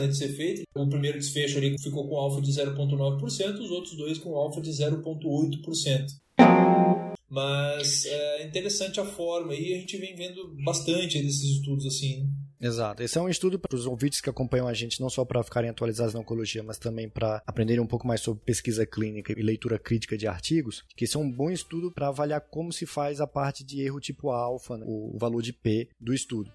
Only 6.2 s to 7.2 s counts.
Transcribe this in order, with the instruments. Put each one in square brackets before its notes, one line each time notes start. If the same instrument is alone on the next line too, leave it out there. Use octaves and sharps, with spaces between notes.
[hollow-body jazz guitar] F3 F#3 G#3 A#3 C4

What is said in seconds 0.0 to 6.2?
né, de ser feita. O primeiro desfecho ali ficou com alfa de 0,9%, os outros dois com alfa de 0,8%.